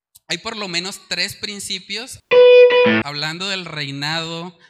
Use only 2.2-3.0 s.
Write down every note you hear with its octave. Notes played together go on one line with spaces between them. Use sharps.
B4
B4
A2